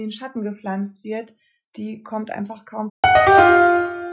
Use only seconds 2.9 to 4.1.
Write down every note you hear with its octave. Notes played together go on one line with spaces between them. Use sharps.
F#5
D#5
G4
F4